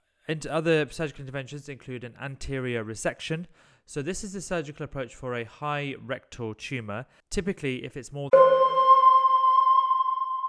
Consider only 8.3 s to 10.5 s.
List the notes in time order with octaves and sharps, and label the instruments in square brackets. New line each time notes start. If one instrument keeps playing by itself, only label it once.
[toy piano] C5 [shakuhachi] C6